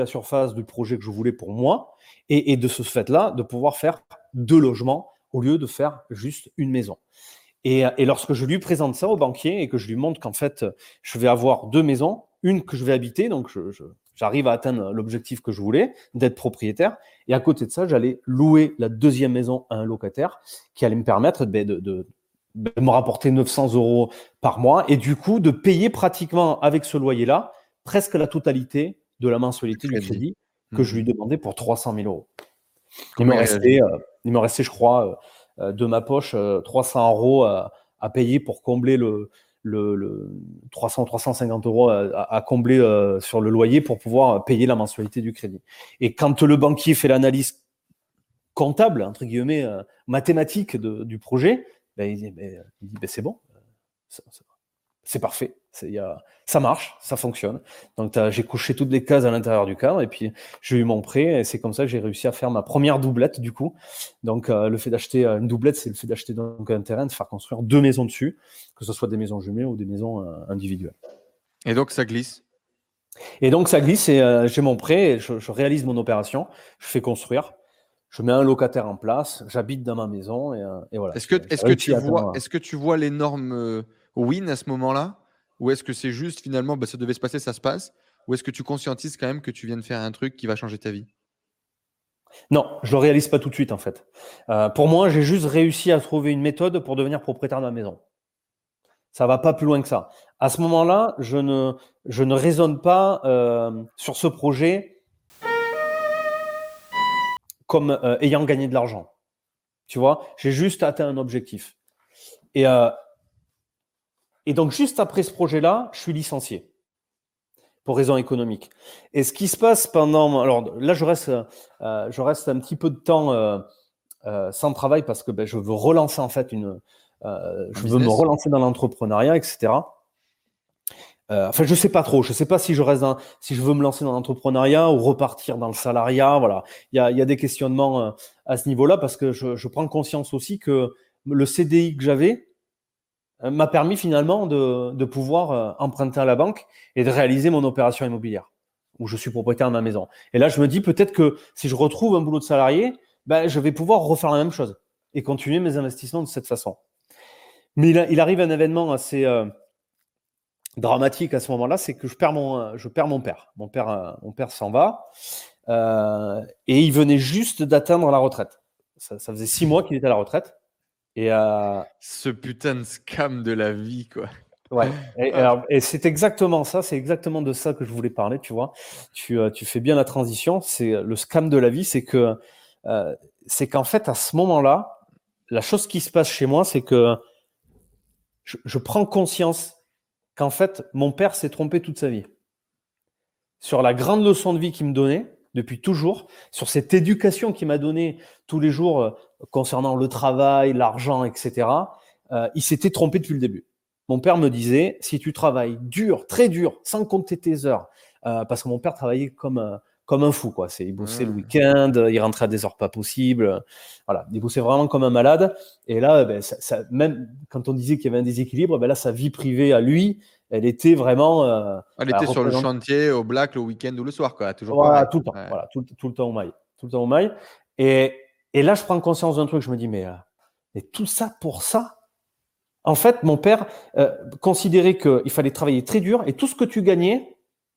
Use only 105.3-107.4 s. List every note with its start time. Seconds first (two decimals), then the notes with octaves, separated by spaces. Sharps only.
105.44 A#4
105.76 D#5
106.93 B5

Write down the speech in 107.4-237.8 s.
comme euh, ayant gagné de l'argent. Tu vois, j'ai juste atteint un objectif. Et, et donc, juste après ce projet-là, je suis licencié pour raison économique. Et ce qui se passe pendant, alors là, je reste, euh, je reste un petit peu de temps euh, euh, sans travail parce que ben, je veux relancer en fait une, je veux me relancer dans l'entrepreneuriat, etc. enfin, je sais pas trop. Je sais pas si je reste dans, si je veux me lancer dans l'entrepreneuriat ou repartir dans le salariat. Voilà, il y a, y a, des questionnements à ce niveau-là parce que je, je prends conscience aussi que le CDI que j'avais, euh, m'a permis finalement de, de, pouvoir euh, emprunter à la banque et de réaliser mon opération immobilière où je suis propriétaire de ma maison. Et là, je me dis peut-être que si je retrouve un boulot de salarié, ben, je vais pouvoir refaire la même chose et continuer mes investissements de cette façon. Mais il, il arrive un événement assez euh, dramatique à ce moment-là, c'est que je perds mon, je perds mon père. Mon père, mon père s'en va euh, et il venait juste d'atteindre la retraite. Ça, ça faisait six mois qu'il était à la retraite. Et Ce putain de scam de la vie, quoi. Ouais. Et, c'est exactement ça, c'est exactement de ça que je voulais parler, tu vois. Tu, euh, tu fais bien la transition. C'est le scam de la vie, c'est que euh, c'est qu'en fait, à ce moment-là, la chose qui se passe chez moi, c'est que je, je, prends conscience qu'en fait, mon père s'est trompé toute sa vie. Sur la grande leçon de vie qu'il me donnait, depuis toujours, sur cette éducation qu'il m'a donnée tous les jours euh, concernant le travail, l'argent, etc., euh, il s'était trompé depuis le début. Mon père me disait, si tu travailles dur, très dur, sans compter tes heures, euh, parce que mon père travaillait comme comme un fou, quoi. C'est, il bossait le mmh. week-end, il rentrait à des heures pas possibles. Voilà, il bossait vraiment comme un malade. Et là, ben, ça, même quand on disait qu'il y avait un déséquilibre, ben là, sa vie privée à lui, elle était vraiment. Euh, elle était sur le chantier, au black, le week-end ou le soir, quoi. Toujours voilà, tout le temps. Voilà, tout, tout, le temps au mail. Tout le temps au mail. Et, et là, je prends conscience d'un truc. Je me dis, mais, euh, mais tout ça pour ça? En fait, mon père euh, considérait qu'il fallait travailler très dur et tout ce que tu gagnais,